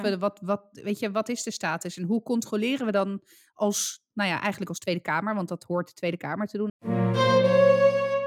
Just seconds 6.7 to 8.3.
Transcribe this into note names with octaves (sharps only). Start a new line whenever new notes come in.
A#2 F#3 A#3
C5
C#5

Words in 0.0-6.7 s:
we, wat, wat, weet je, wat is de status en hoe controleren we dan als, nou ja, eigenlijk als Tweede Kamer, want dat hoort de Tweede Kamer te doen,